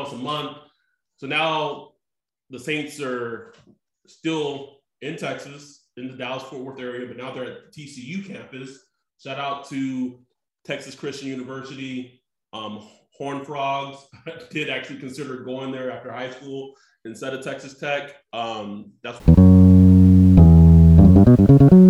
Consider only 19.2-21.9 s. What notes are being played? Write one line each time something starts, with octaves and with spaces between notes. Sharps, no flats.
E2
F#2
E2
G2
F#2
G2
B2
G2
C#3
C#3
F#3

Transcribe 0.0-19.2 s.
it's a month. So now the Saints are still in Texas, in the Dallas Fort Worth area, but now they're at the TCU campus. Shout out to Texas Christian University. Um, Horn Frogs did actually consider going there after high school instead of Texas Tech. Um, that's